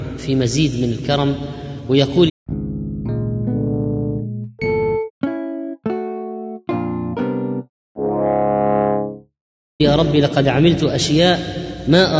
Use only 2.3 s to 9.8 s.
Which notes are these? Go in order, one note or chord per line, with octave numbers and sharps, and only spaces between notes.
G#1 C#2 G#2
A#2 G#3
C2 D3 B3
G1 E2 A#2 A4 C#7
C#4 E4
A3 F#4
F2 A#2 D4 F4
C3 G3 B3 D4 A#4
C#2 G#2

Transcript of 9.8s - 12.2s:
يا رب لقد عملت أشياء ما